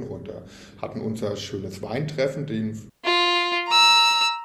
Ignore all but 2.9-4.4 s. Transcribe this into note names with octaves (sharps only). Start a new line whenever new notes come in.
F4
A#5 E6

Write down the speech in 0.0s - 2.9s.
und äh, hatten unser schönes Weintreffen, den